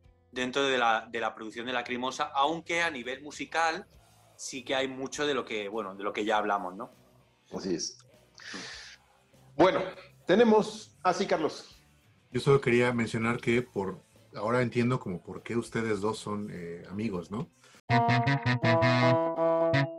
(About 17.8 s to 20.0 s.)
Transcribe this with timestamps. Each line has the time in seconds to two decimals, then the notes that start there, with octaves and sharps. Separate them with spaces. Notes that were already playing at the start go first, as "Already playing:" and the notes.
17.90 B2 A#3
18.09 B2
18.27 C#3
18.46 B2
18.64 A#2 E3
18.82 B2
19.01 E3
19.37 E3
19.74 C#3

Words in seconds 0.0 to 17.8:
dentro de la, de la producción de Lacrimosa, aunque a nivel musical sí que hay mucho de lo que, bueno, de lo que ya hablamos, ¿no? Así es. Bueno, tenemos. Ah, sí, Carlos. Yo solo quería mencionar que por ahora entiendo como por qué ustedes dos son eh, amigos, ¿no?